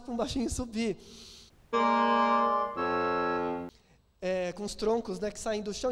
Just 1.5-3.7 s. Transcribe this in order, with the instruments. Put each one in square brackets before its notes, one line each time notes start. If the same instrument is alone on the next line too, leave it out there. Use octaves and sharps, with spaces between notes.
[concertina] G#3 D5 C6 [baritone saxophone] A#3
[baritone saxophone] F2 [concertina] C#5 E6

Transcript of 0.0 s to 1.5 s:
para um baixinho subir